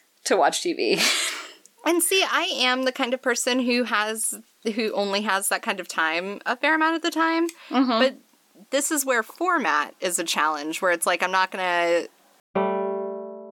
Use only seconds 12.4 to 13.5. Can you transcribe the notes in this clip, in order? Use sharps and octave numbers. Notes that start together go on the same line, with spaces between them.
G3 A3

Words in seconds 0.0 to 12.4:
to watch TV. And see, I am the kind of person who has who only has that kind of time a fair amount of the time. Mm-hmm. But this is where format is a challenge where it's like I'm not going to